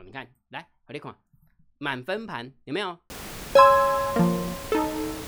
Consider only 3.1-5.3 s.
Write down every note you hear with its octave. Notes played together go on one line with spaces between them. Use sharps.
C#5 G#5 C6 E6 G#6
F3 A#3
D#4 A4